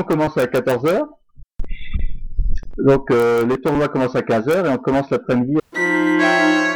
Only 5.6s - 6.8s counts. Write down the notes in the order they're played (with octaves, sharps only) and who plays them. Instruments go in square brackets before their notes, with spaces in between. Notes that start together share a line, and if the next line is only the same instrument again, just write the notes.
[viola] F3 [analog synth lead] D#4 [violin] B6
[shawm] C#5 [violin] E5 G5